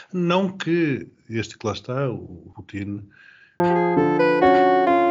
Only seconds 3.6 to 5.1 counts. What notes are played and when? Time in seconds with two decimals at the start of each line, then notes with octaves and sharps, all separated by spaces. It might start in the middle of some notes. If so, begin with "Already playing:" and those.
Already playing: F3
3.70 G4
3.75 G#4
3.97 D3 A4
4.19 B4
4.42 C#4 F#4
4.87 C#4 F4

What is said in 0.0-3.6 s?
Não que este que lá está, o Putin.